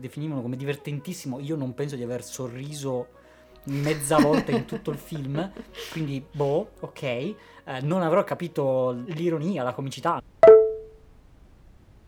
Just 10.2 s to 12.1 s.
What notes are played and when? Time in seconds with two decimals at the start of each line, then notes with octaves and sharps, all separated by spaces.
10.43 A4 E5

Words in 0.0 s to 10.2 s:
definivano come divertentissimo, io non penso di aver sorriso mezza volta in tutto il film, quindi boh, ok, Eh, non avrò capito l'ironia, la comicità,